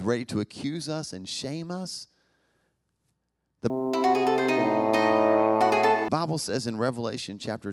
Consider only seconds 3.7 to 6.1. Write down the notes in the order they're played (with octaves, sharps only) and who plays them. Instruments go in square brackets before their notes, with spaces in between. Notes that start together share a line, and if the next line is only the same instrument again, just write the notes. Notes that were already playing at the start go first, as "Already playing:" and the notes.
Already playing: [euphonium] C3
[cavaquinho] E4
F#4
G#4
A4
C5
D#4 D#5
[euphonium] A2
[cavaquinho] D#4 D#5
F#4 F#5
G#4 G#5
A4 A5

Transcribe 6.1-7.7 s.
Bible says in Revelation chapter